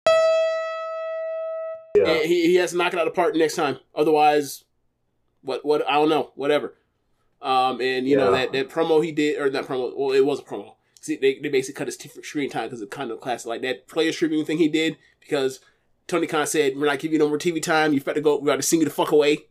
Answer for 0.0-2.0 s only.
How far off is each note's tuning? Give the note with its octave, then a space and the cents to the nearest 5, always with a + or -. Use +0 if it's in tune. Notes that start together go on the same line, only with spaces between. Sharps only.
E5 -35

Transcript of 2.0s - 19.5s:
Yeah. He, he has to knock it out of the park next time. Otherwise, what what I don't know. Whatever. Um, and you know that that promo he did or that promo. Well, it was a promo. See, they they basically cut his t- screen time because it's kind of classic like that player streaming thing he did because Tony Khan said we're not giving you no more TV time. You about to go. We got to sing you the fuck away.